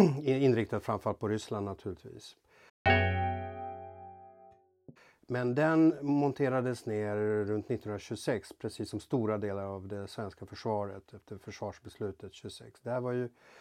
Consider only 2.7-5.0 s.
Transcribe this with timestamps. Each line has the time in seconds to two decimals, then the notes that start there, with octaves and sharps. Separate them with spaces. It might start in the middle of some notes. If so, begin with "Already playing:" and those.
2.86 F#2 B3 F#4 G#4 C#5 E5 G5